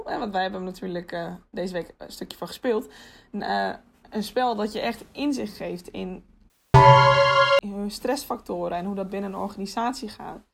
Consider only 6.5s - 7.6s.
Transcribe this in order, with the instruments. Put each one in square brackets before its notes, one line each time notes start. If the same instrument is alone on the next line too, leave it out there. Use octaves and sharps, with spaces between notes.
[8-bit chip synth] C3 [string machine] C#5 C6 F6 [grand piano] A5 B5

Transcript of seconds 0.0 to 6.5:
Hè, want wij hebben hem natuurlijk uh, deze week een stukje van gespeeld. Een spel dat je echt inzicht geeft in